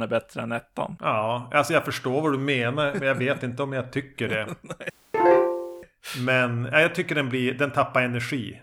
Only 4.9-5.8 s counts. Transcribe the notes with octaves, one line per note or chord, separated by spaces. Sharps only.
A4
F4
C5
G4